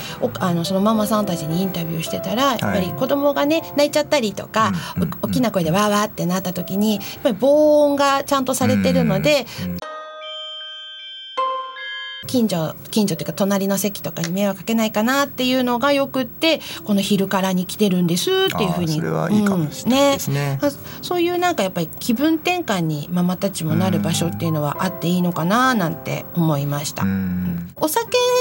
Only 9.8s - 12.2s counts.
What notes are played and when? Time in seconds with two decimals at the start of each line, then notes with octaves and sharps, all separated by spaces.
9.82 D#5 G6
10.21 D7 G7
10.61 G6
10.99 D7 G7
11.37 C5 F6
11.76 G#6 C7 G7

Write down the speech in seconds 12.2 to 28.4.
近所近所っていうか隣の席とかに迷惑かけないかなっていうのがよくってこの昼からに来てるんですっていうふうに。いいね。うん。あそういうなんかやっぱり気分転換にママたちもなる場所っていうのはあっていいのかななんて思いました。うん。お酒